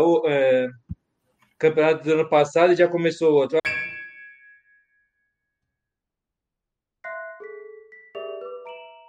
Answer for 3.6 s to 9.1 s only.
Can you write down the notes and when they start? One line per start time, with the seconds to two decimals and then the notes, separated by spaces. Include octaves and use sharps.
3.65 G#6 C#7 D7 E7
7.04 E5 F5 C6 F#6 A#6 C7
7.40 G#4 A4 B6
7.92 B6
8.15 G4 G#4 A#4 D5 E5 F7
8.41 B4 D6
8.65 E5 A#5 D7 E7 F#7